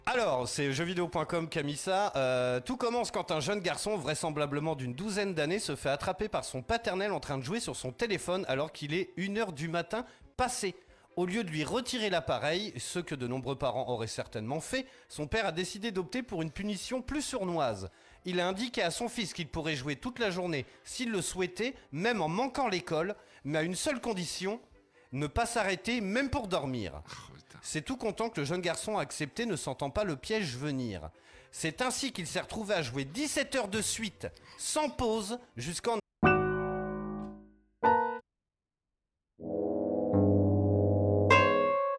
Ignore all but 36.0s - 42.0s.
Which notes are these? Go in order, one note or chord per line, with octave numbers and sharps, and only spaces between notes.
G#1 F#4 F#5 D6 F#6 E7
A#3 B4 A5 A#5
E2 G#2
G2
C5 C#5